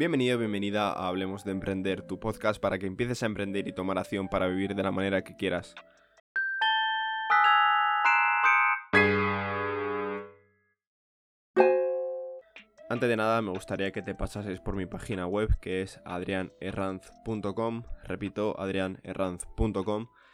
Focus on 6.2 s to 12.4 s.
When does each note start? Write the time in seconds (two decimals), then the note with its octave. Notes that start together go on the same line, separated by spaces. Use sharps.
6.36 G6
6.61 A5 A6 G7
7.30 G#5 D#6 E6 F#6 B6
7.44 E6 G#6 F7
8.05 A#5 C6 F#6 C7 D7 E7
8.44 C6 D#6 G6 C#7 D7
8.93 G2 G#4 G#6 B6 C7 D#7
11.56 F#4 C5 G#5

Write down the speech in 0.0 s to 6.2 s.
Bienvenido, bienvenida a Hablemos de Emprender, tu podcast para que empieces a emprender y tomar acción para vivir de la manera que quieras.